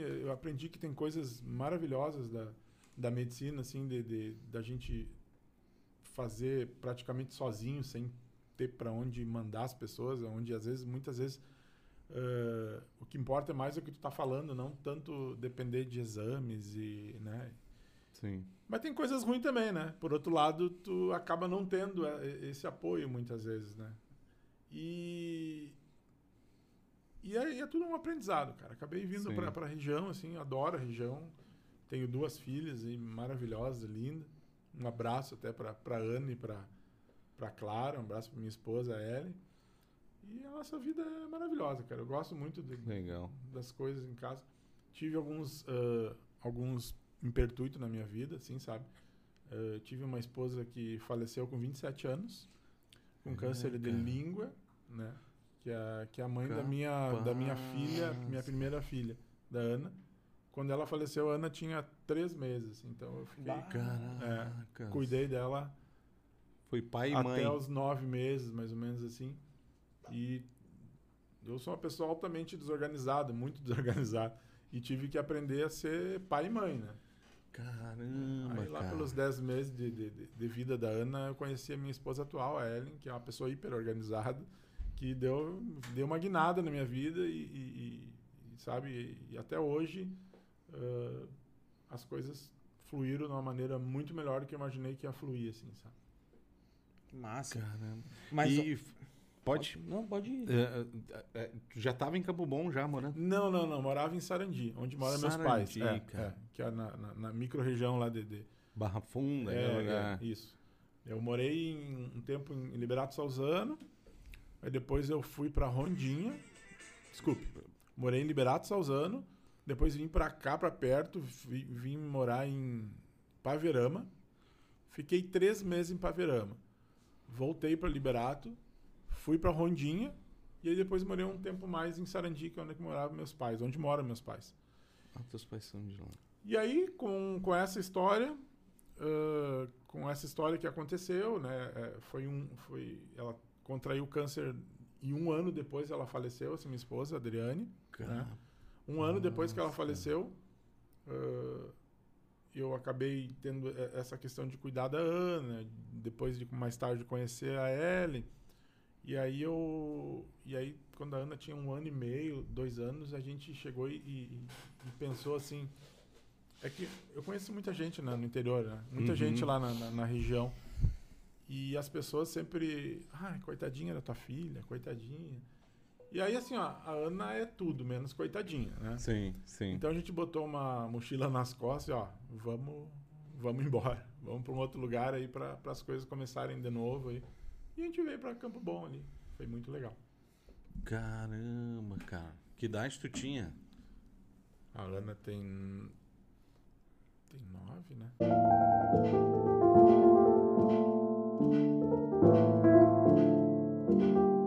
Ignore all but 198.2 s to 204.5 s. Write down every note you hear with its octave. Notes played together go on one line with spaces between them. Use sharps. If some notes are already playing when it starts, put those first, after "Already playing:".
Already playing: A2 F3 A#3 D5
F5
F5
G5
F5
G5
F5
A2 E3 A#3 A4
G4
A4
G4
F4
A#2 A3 F4
G4
F4
G4
A4
G4
A#2 A3 F4
D3 A3
A4
A#4
G4
A2 E3 A#3 F4
E4
F4
E4
D3 F3 A3
D3 G3 A#3 F4
G4
G4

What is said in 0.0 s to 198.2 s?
Eu aprendi que tem coisas maravilhosas da, da medicina, assim, de, de da gente fazer praticamente sozinho, sem ter para onde mandar as pessoas, onde às vezes, muitas vezes, uh, o que importa é mais o que tu tá falando, não tanto depender de exames e, né? Sim. Mas tem coisas ruins também, né? Por outro lado, tu acaba não tendo é, esse apoio muitas vezes, né? E e aí é tudo um aprendizado, cara. Acabei vindo para a região, assim, adoro a região. Tenho duas filhas e maravilhosas, lindas. Um abraço até para Ana e para Clara, um abraço para minha esposa, a Ellen. E a nossa vida é maravilhosa, cara. Eu gosto muito de, Legal. das coisas em casa. Tive alguns, uh, alguns impertuitos na minha vida, assim, sabe? Uh, tive uma esposa que faleceu com 27 anos, com é, câncer de língua, né? Que é, que é a mãe da minha, da minha filha, minha primeira filha, da Ana. Quando ela faleceu, a Ana tinha três meses. Então eu fiquei. É, cuidei dela. Foi pai e até mãe. Até os nove meses, mais ou menos assim. E eu sou uma pessoa altamente desorganizada, muito desorganizada. E tive que aprender a ser pai e mãe, né? Caramba! Aí lá cara. pelos dez meses de, de, de, vida da Ana, eu conheci a minha esposa atual, a Ellen, que é uma pessoa hiper organizada, que deu, deu uma guinada na minha vida e, e, e sabe, e até hoje uh, as coisas fluíram de uma maneira muito melhor do que eu imaginei que ia fluir, assim, sabe? Que massa. Caramba. Mas e pode... Não, pode ir. É, é, tu já estava em Campo Bom já, morando? Não, não, não. Morava em Sarandi, onde moram meus pais. É, é, que é na, na, na micro-região lá de, de... Barra Funda. É, né? é, isso. Eu morei em, um tempo em Liberato Salzano, aí depois eu fui para Rondinha. Desculpe. Morei em Liberato Salzano, depois vim para cá, para perto, vim, vim morar em Paverama. Fiquei três meses em Paverama. Voltei para Liberato, fui para Rondinha e aí depois morei um tempo mais em Sarandi, que é onde moravam meus pais, onde moram meus pais. Ah, teus pais são de lá. E aí, com, com essa história, uh, com essa história que aconteceu, né, é, foi um, foi, ela contraiu câncer e um ano depois ela faleceu, assim, minha esposa, Adriane. Né? Um ano depois que ela faleceu, uh, eu acabei tendo essa questão de cuidar da Ana, depois de mais tarde conhecer a Ellen. E aí eu. E aí, quando a Ana tinha um ano e meio, dois anos, a gente chegou e, e, e pensou assim. É que eu conheço muita gente né, no interior, né? Muita uhum. gente lá na, na, na, região. E as pessoas sempre. Ah, coitadinha da tua filha, coitadinha. E aí, assim, ó, a Ana é tudo, menos coitadinha, né? Sim, sim. Então a gente botou uma mochila nas costas e, ó, vamos, vamos embora. Vamos para um outro lugar aí para as coisas começarem de novo aí. E a gente veio para Campo Bom ali. Foi muito legal. Caramba, cara. Que idade tu tinha? A Ana tem. Tem nove, né?